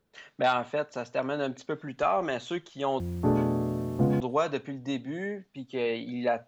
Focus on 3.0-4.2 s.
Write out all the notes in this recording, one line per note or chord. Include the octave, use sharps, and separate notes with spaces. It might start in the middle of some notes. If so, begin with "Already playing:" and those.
Already playing: F2 F3
B2 A3 D4 G#4
C#3 G#3 B3 F4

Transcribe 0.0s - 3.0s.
Ben, en fait, ça se termine un petit peu plus tard, mais ceux qui ont